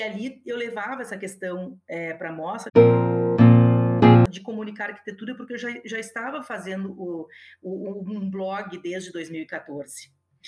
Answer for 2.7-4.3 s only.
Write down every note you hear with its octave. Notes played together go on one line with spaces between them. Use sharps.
A#2 F3 C4 A#4
A#2 F3 C4
A#2 F3 C4 G#4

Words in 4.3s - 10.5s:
de comunicar arquitetura, porque eu já, já estava fazendo o, o, um blog desde 2014.